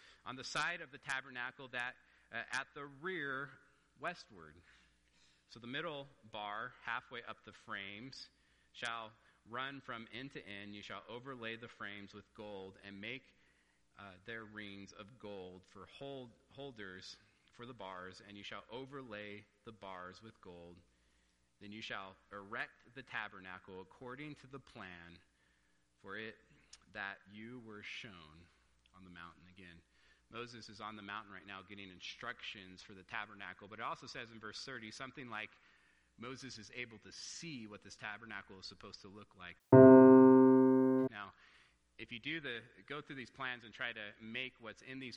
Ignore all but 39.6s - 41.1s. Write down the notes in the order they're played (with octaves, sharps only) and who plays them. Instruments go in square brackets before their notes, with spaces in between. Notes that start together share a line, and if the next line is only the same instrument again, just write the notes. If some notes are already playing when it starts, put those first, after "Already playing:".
[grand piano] C3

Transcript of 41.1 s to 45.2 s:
Now, if you do the go through these plans and try to make what's in these